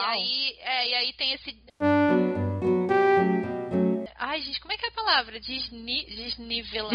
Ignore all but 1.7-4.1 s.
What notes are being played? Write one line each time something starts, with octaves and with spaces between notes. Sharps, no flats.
G2 D4
F#3 B3 F#4
G2
F#3 B3 F#4
B2 G4
F#3 A3 C#4
B2
F#3 A3 C#4